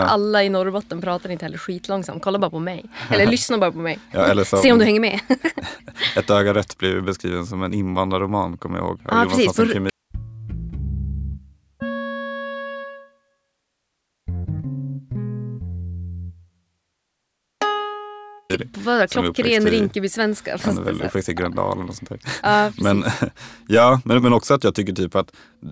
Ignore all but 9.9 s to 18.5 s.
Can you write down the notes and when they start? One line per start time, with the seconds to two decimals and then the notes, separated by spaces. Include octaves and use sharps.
10.14 A2
10.49 A#1 E3
10.73 C#2 G2
11.82 A#3 C#5
14.28 F2
14.47 A1 G2 D#3
14.64 C#3 C4
15.11 B2 G#3
15.61 F2
17.61 G#4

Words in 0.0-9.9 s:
Alla i Norrbotten pratar inte heller skitlångsamt. Kolla bara på mig. Eller lyssna bara på mig. Ja, som- Se om du hänger med. Ett öga rött blev beskriven som en invandrarroman kommer jag ihåg. Ja Jonas precis.